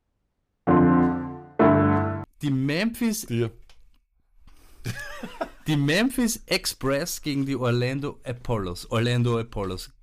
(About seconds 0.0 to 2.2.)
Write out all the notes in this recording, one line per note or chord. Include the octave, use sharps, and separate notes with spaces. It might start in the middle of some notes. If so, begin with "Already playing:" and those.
F2 D3 F3 C4
G2 D3 A3 E4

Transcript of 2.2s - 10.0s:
die Memphis dir. die Memphis Express gegen die Orlando Apollos. Orlando Apollos.